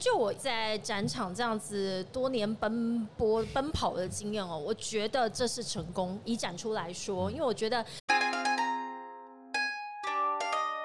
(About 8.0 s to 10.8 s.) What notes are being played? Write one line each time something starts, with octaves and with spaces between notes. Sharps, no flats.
C4 F4 G#4 G#5
G#5
F5
G#5
A#5
G#5
D4 G4
F5
D#5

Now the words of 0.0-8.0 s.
就我在展场这样子多年奔波奔跑的经验哦，我觉得这是成功。以展出来说，因为我觉得